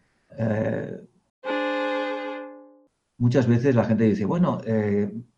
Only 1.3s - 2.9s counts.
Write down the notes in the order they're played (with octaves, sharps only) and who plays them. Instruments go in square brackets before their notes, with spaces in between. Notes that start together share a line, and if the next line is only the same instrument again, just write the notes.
[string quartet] D4 G#4 C5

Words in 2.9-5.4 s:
muchas veces la gente dice, bueno, eh,